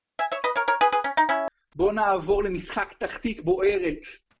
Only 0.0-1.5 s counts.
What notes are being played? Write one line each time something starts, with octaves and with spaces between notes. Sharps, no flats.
E5 G#5
C#5 E5
B4 D#5
A#4 C#5
A#4 C#5
G#4 B4
G#4 B4
C#4
D#4
C#4 E4